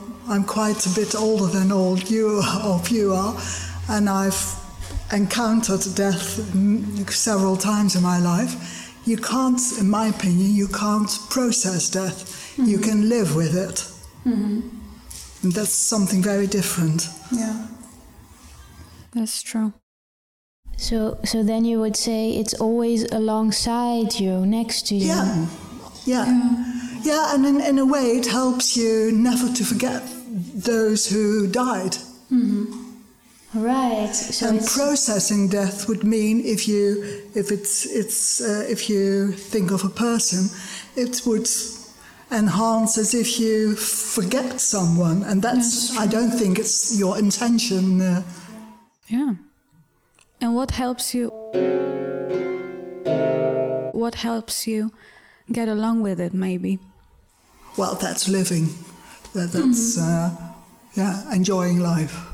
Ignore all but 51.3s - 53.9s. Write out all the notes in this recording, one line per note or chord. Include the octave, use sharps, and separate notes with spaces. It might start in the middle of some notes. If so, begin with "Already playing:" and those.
Already playing: A3
C#3 F#3 C4
F#3 C4 F4 C5
C3 D#3 A3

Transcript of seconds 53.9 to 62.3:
What helps you get along with it? Maybe. well, that's living. That, that's mm-hmm. uh, yeah, enjoying life.